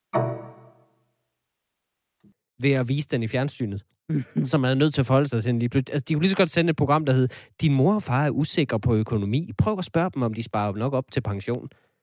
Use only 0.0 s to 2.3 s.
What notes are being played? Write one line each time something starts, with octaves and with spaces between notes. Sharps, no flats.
B2 D3 A#3 E4 C#6 D6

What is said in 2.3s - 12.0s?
ved at vise den i fjernsynet. som man er nødt til at forholde sig til lige pludselig. Altså, de kunne lige så godt sende et program, der hedder Din mor og far er usikre på økonomi. Prøv at spørge dem, om de sparer nok op til pension.